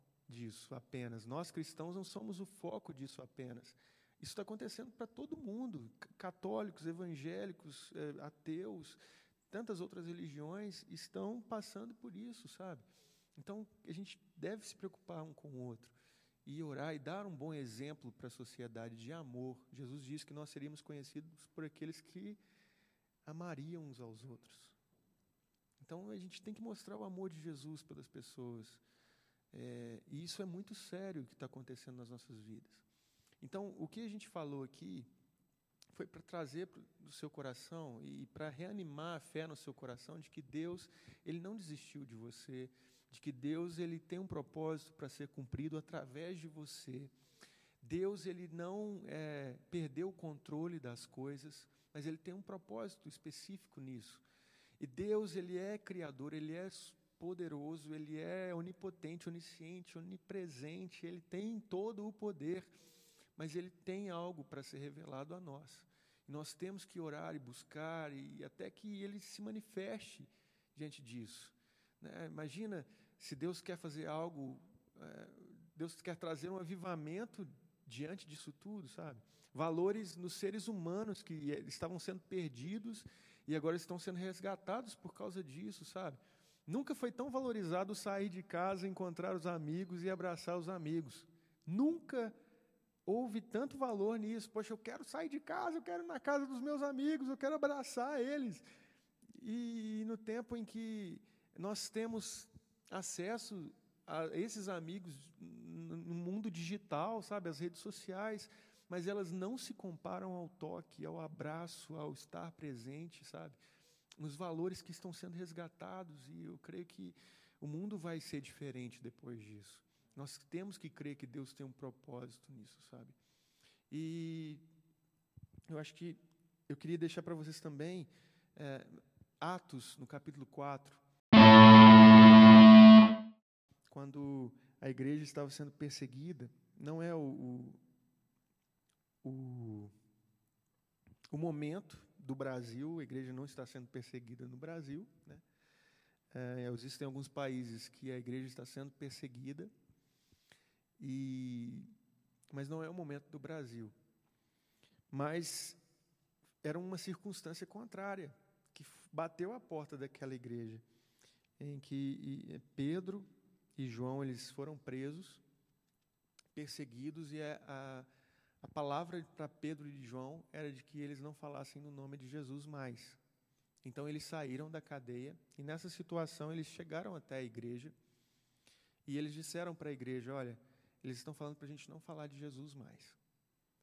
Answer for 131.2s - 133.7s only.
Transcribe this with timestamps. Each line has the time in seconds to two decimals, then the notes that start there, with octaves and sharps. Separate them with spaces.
131.33 A3 C#5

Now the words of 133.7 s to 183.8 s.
quando a igreja estava sendo perseguida, não é o, o, o, o momento do Brasil, a igreja não está sendo perseguida no Brasil, né? É, existem alguns países que a igreja está sendo perseguida e mas não é o momento do Brasil. Mas era uma circunstância contrária que bateu a porta daquela igreja, em que Pedro e João eles foram presos, perseguidos e a, a, palavra para Pedro e João era de que eles não falassem no nome de Jesus mais. Então eles saíram da cadeia e nessa situação eles chegaram até a igreja e eles disseram para a igreja, olha, eles estão falando para a gente não falar de Jesus mais.